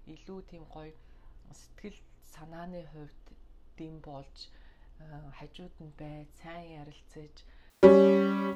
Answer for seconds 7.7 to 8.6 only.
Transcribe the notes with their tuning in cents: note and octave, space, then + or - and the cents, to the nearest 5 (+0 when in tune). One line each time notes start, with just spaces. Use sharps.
G3 +0 C#4 +0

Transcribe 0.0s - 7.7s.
илүү тийм гоё сэтгэл санааны хувьд дэм болж хажууд нь бай сайн ярилцаж